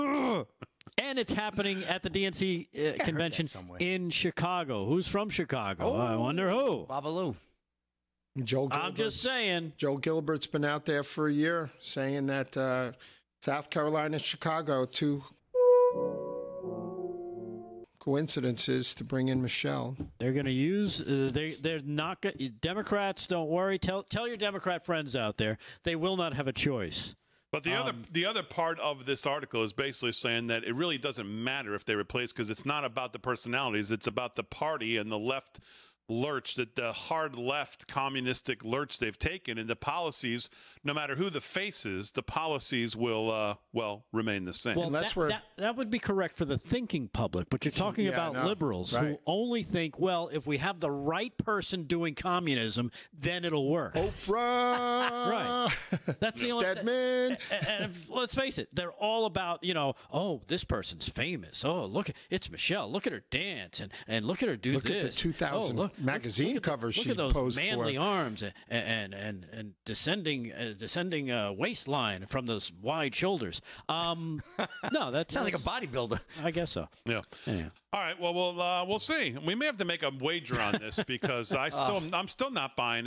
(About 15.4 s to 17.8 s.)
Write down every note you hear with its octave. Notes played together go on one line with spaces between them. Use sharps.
B4
F2 D3 F#3 A3 C#5
A2 F3 G#3 F#4
F4
A2 F#3 A3